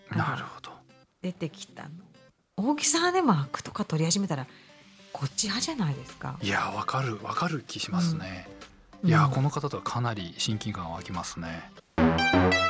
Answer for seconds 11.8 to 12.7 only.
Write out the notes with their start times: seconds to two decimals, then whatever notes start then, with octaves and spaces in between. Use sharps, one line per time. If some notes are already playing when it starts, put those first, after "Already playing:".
11.98 E2
12.18 G5
12.33 F#2
12.52 E5